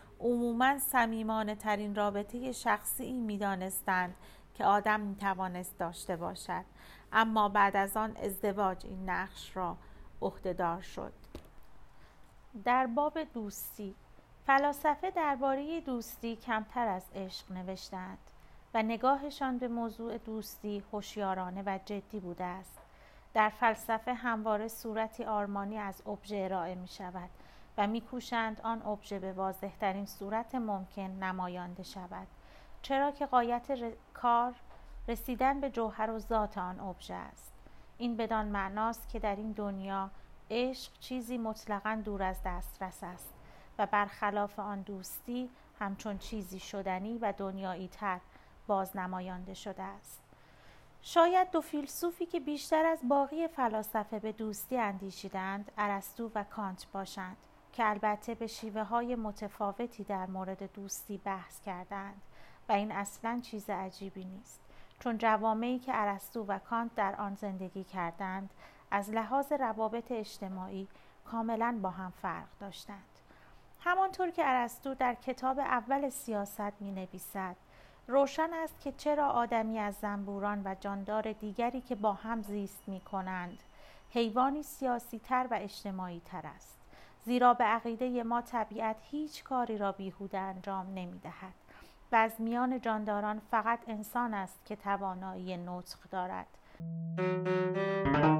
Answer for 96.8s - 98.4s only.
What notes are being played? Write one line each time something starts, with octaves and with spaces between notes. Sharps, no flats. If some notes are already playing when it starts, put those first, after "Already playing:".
Already playing: E3
F#3
F#3
G3
C#3
D3
D#3